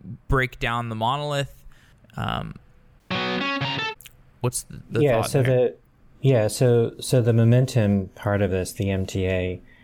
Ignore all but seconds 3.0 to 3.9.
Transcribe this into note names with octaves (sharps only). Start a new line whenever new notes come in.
F#3 B3
C#4
C#3 A#5
A4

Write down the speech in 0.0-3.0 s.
break down the monolith? Um,